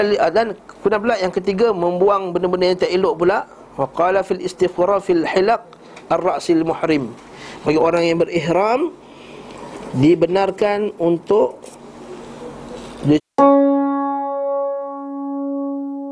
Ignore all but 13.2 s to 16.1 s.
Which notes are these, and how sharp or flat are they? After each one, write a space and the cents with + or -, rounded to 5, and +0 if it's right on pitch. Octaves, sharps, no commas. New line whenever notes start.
C#4 +10